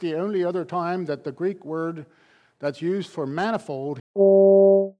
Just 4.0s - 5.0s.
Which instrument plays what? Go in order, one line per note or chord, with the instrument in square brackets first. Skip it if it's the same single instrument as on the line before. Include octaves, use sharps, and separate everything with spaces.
[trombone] G3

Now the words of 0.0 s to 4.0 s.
the only other time that the Greek word that's used for manifold